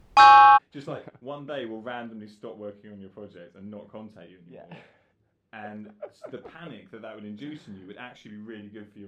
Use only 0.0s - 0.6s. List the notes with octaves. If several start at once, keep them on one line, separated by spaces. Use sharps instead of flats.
G#5 C#6 E6 G6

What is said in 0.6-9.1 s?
Just like one day we'll randomly stop working on your project and not contact you anymore. Yeah. and the panic that that would induce in you would actually be really good for your